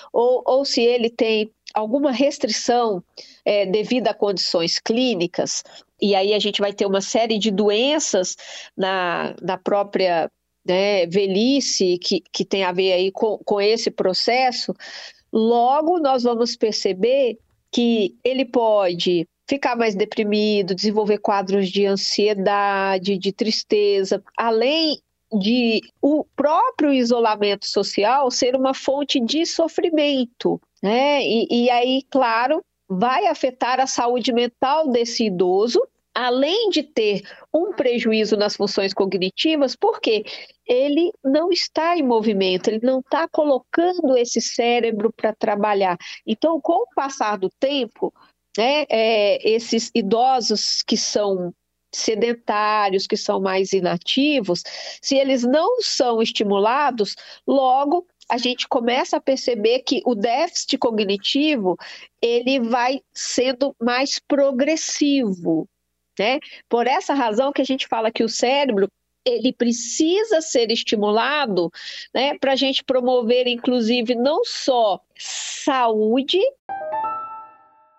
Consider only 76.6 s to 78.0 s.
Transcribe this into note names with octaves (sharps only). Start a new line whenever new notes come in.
G5
D#5
A5
E6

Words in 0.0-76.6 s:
ou, ou se ele tem alguma restrição é, devido a condições clínicas, e aí a gente vai ter uma série de doenças na, na própria né, velhice que, que tem a ver aí com, com esse processo, logo nós vamos perceber que ele pode ficar mais deprimido, desenvolver quadros de ansiedade, de tristeza, além de o próprio isolamento social ser uma fonte de sofrimento, né? E, e aí, claro, vai afetar a saúde mental desse idoso, além de ter um prejuízo nas funções cognitivas, porque ele não está em movimento, ele não está colocando esse cérebro para trabalhar. Então, com o passar do tempo, né, é, esses idosos que são sedentários, que são mais inativos, se eles não são estimulados, logo a gente começa a perceber que o déficit cognitivo ele vai sendo mais progressivo, né? Por essa razão que a gente fala que o cérebro ele precisa ser estimulado, né, para a gente promover, inclusive, não só saúde,